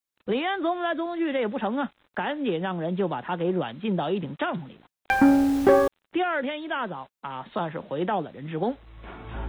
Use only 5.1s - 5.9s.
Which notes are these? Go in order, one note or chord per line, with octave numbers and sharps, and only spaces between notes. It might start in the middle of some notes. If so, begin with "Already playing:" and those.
Already playing: G5
C#4
G4 C#5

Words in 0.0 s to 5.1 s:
李渊琢磨来琢磨去，这也不成啊，赶紧让人就把他给软禁到一顶帐篷里了。